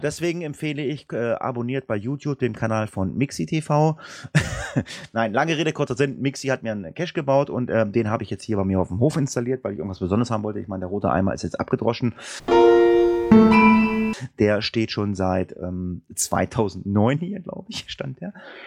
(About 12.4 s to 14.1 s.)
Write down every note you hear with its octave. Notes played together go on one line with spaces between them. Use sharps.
F4 A#4
A3 A4
B5 D7 E7